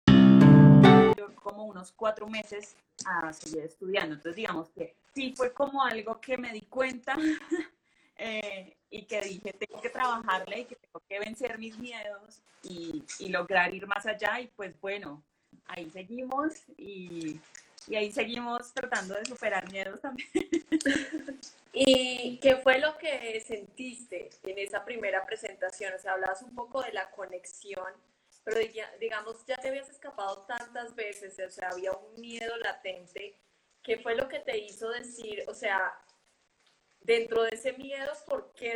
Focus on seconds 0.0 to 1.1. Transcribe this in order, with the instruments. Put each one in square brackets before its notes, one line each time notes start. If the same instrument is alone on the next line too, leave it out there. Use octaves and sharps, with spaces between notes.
[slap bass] C2
[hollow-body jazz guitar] D3
G4 A4 F#5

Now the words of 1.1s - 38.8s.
York como unos cuatro meses a seguir estudiando. Entonces, digamos que sí fue como algo que me di cuenta eh, y que dije, tengo que trabajarle y que tengo que vencer mis miedos y, y lograr ir más allá y pues bueno, ahí seguimos y, y ahí seguimos tratando de superar miedos también. ¿Y qué fue lo que sentiste en esa primera presentación? O sea, hablabas un poco de la conexión, pero digamos, ya te habías escapado tantas veces, o sea, había un miedo latente. ¿Qué fue lo que te hizo decir, o sea, dentro de ese miedo, ¿por qué